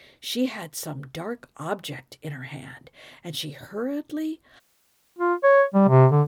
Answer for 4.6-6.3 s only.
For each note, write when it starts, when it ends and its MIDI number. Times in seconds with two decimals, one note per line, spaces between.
5.18 5.34 65
5.43 5.63 73
5.74 5.84 55
5.88 6.06 48
6.11 6.22 50